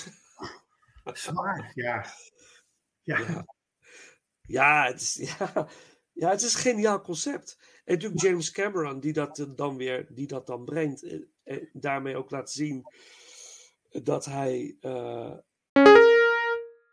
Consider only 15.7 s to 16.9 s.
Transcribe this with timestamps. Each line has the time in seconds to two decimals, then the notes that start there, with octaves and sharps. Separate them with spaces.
15.76 C#4
15.86 G#4
15.95 A#4